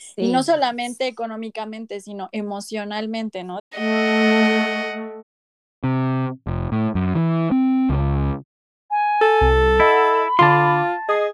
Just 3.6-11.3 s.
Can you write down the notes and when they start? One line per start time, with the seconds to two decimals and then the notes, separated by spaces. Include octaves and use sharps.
3.78 A3 D#5 F#5
5.84 C3
6.47 F1
6.72 A2
6.95 F#2
7.15 E3
7.51 C4
7.90 C#2
8.91 G#5
9.22 A4
9.41 C2
9.80 E4 D#5 F#5 B5
10.39 D3 F4 A5 C6 D6
11.08 G#4 D#5 D#6 C7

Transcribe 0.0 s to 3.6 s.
y no solamente económicamente, sino emocionalmente, ¿no?